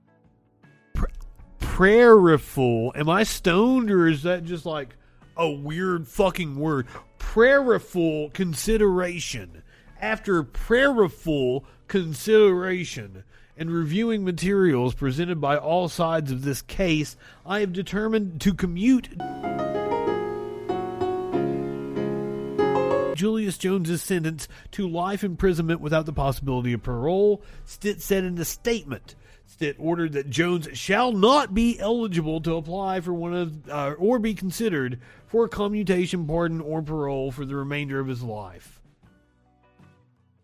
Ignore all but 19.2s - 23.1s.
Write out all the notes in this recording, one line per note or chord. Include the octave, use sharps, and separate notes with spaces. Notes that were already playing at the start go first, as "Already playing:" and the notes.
Already playing: C#3 F3 G#3 F#5
C#3 F3 G#3 F5
D#5
G#4
G#4
A#4
A#2 F#3 G#4
A#2 F#3 F#4
F#4
C#3 F3 G#3 F4
C#3 F3 G#3
C#3 F#3 G#4
C5
C#5